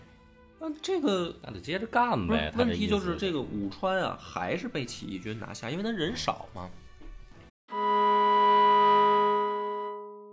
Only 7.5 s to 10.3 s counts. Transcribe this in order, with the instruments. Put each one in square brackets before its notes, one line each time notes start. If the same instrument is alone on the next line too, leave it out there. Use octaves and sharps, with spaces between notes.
[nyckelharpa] G#3 B5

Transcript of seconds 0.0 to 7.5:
那这个那就接着干呗。问题就是这个武川啊，还是被起义军拿下，因为他人少嘛。